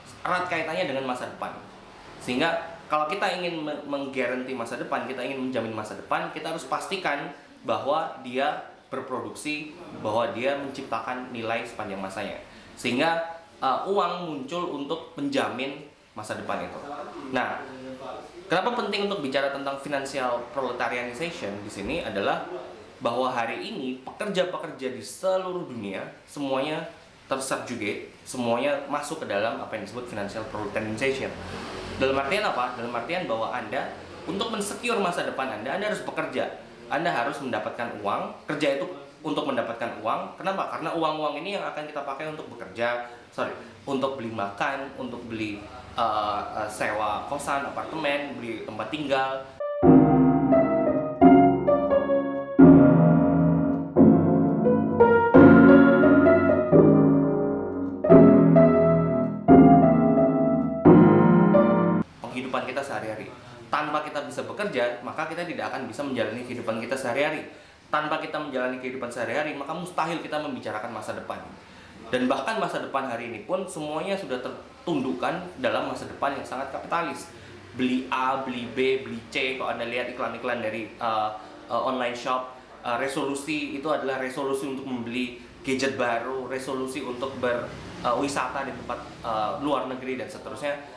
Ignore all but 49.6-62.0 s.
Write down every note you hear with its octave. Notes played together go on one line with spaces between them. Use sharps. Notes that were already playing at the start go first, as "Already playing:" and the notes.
Already playing: D5
C#2 C3 D#3
E5
D#5
C#2 C#3 F#3 F5
D5
C#5
F#1 E2 C#3
G1 F#2 C#3 E3 A3 C5
B4
A#4
F#2 D3 F3 A#3 C#4 C5
C#5
D#5
E5
D#5
G#1 F#2 D#3 G#3 C#4 D5
D#5
E2 B2 G#3 C#4 E5
E5
D#2 C#3 E3 G#3 C4 F5
E5
E5
A#1 G#2 D#3
D5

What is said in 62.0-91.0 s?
penghidupan kita sehari-hari. Tanpa kita bisa bekerja, maka kita tidak akan bisa menjalani kehidupan kita sehari-hari. Tanpa kita menjalani kehidupan sehari-hari, maka mustahil kita membicarakan masa depan. Dan bahkan masa depan hari ini pun semuanya sudah tertundukkan dalam masa depan yang sangat kapitalis beli A, beli B, beli C. Kalau anda lihat iklan-iklan dari uh, uh, online shop, uh, resolusi itu adalah resolusi untuk membeli gadget baru, resolusi untuk berwisata uh, di tempat uh, luar negeri dan seterusnya.